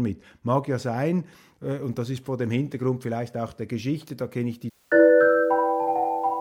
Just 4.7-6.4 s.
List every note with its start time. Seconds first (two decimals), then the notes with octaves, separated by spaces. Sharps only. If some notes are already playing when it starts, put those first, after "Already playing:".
4.92 E4 B4 D5 F#6 A6
5.21 E6 G6
5.50 G5 B5
5.80 A5
5.87 G5
5.95 F#5 A5
6.24 G5 B5